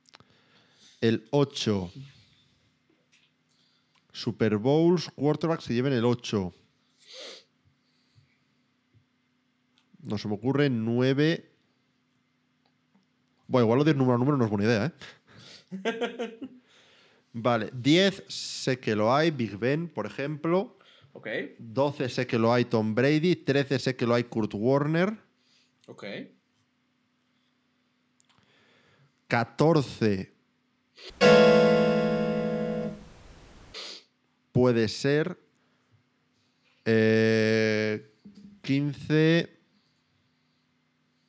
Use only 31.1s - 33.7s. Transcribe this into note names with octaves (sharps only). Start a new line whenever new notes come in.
E3 G#3 A3 F4 B4 C#5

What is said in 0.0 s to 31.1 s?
El 8. Super Bowls, quarterbacks se lleven el 8. No se me ocurre 9. Bueno, igual lo de número a número no es buena idea, ¿eh? vale, 10 sé que lo hay, Big Ben, por ejemplo. Ok, 12 sé que lo hay Tom Brady. 13 sé que lo hay Kurt Warner. ok. 14